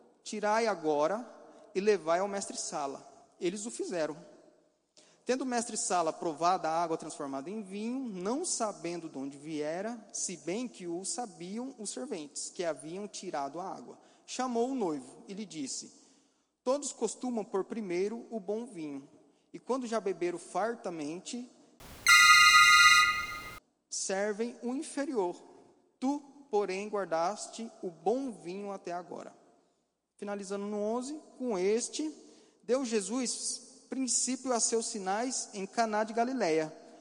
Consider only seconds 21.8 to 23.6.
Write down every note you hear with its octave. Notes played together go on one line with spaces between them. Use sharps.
D#6 F6 B6 C7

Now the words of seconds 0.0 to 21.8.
Tirai agora e levai ao mestre Sala. Eles o fizeram. Tendo o mestre Sala provado a água transformada em vinho, não sabendo de onde viera, se bem que o sabiam os serventes, que haviam tirado a água, chamou o noivo e lhe disse: Todos costumam pôr primeiro o bom vinho, e quando já beberam fartamente,